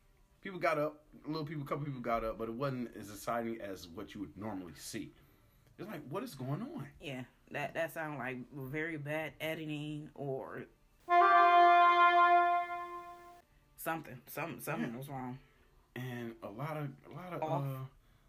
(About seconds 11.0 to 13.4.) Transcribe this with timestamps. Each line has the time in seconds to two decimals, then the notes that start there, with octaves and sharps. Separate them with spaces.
11.10 F4
11.21 G4
11.34 F4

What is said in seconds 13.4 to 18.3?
something. Some something Yeah. was wrong. and a lot of a lot of uh